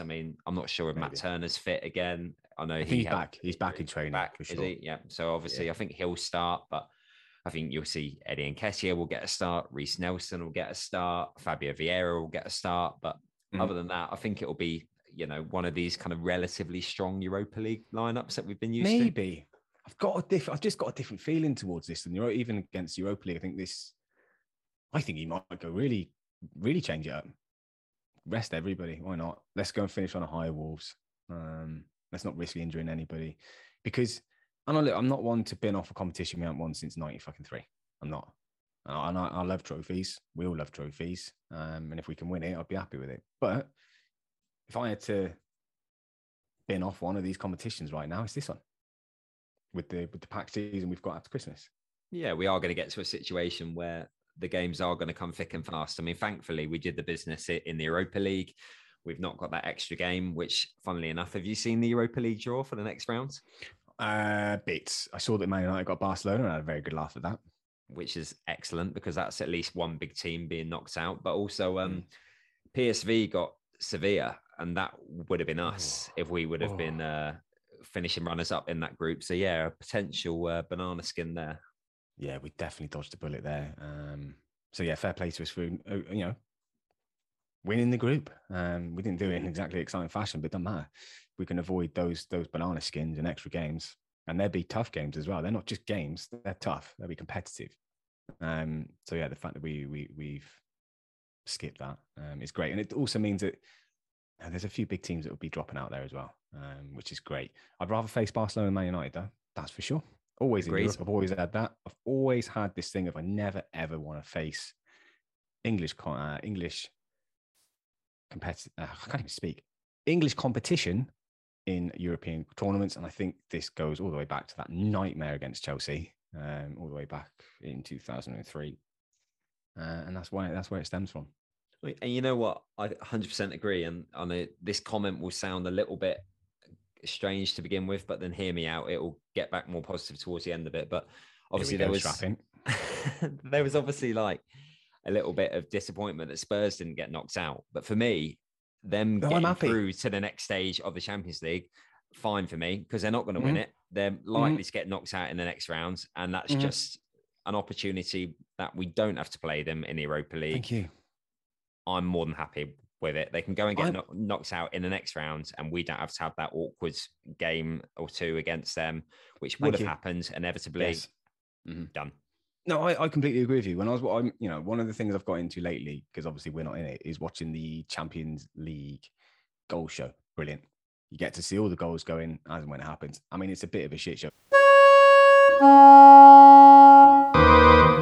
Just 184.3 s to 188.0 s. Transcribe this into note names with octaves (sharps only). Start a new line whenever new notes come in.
C#5
C#4
D#2 B4 C5 D6 D#6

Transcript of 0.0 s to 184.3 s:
I mean, I'm not sure if Matt Turner's fit again. I know I he he's helped- back. He's back in training back, for is he? Yeah. So obviously, Yeah. I think he'll start, but I think you'll see Eddie Nketiah will get a start. Reiss Nelson will get a start. Fabio Vieira will get a start. But Mhm. other than that, I think it'll be, you know, one of these kind of relatively strong Europa League lineups that we've been used to. Maybe. I've got a different. I've just got a different feeling towards this than even against Europa League. I think this. I think he might go really, really change it up. Rest everybody. Why not? Let's go and finish on a higher Wolves. Um, let's not risk injuring anybody, because and I look, I'm not one to bin off a competition we haven't won since ninety fucking three. I'm not. And I, I love trophies. We all love trophies. Um, and if we can win it, I'd be happy with it. But if I had to bin off one of these competitions right now, it's this one with the with the pack season we've got after Christmas. yeah, we are going to get to a situation where the games are going to come thick and fast. I mean, thankfully, we did the business in the Europa League. We've not got that extra game, which, funnily enough, have you seen the Europa League draw for the next round? Uh, bits. I saw that Man United got Barcelona, and I had a very good laugh at that. Which is excellent because that's at least one big team being knocked out. But also, um, PSV got Sevilla, and that would have been us if we would have Oh. been uh, finishing runners up in that group. So, yeah, a potential uh, banana skin there. Yeah, we definitely dodged a bullet there. Um, so yeah, fair play to us for you know winning the group. Um, we didn't do it in exactly exciting fashion, but it doesn't matter. We can avoid those those banana skins and extra games, and they'd be tough games as well. They're not just games; they're tough. They'll be competitive. Um, so yeah, the fact that we we we've skipped that. Um, it's great, and it also means that uh, there's a few big teams that will be dropping out there as well, um, which is great. I'd rather face Barcelona and Man United, though. That's for sure. Always Agreed. in Europe, I've always had that. I've always had this thing of I never ever want to face English uh, English competitive. Uh, I can't even speak English competition in European tournaments, and I think this goes all the way back to that nightmare against Chelsea, um, all the way back in 2003, uh, and that's why that's where it stems from. And you know what? I 100% agree. And on a, this comment will sound a little bit strange to begin with, but then hear me out. It will get back more positive towards the end of it. But obviously, there was there was obviously like a little bit of disappointment that Spurs didn't get knocked out. But for me, them no, getting through to the next stage of the Champions League, fine for me because they're not going to mm-hmm. win it. They're likely mm-hmm. to get knocked out in the next rounds, and that's mm-hmm. just an opportunity that we don't have to play them in the Europa League. Thank you. I'm more than happy with it. They can go and get knock, knocked out in the next round, and we don't have to have that awkward game or two against them, which would have you. happened inevitably. Yes. Mm-hmm. Done. No, I, I, completely agree with you. When I was, I'm, you know, one of the things I've got into lately, because obviously we're not in it, is watching the Champions League goal show. Brilliant. You get to see all the goals going as and when it happens. I mean, it's a bit of a shit show.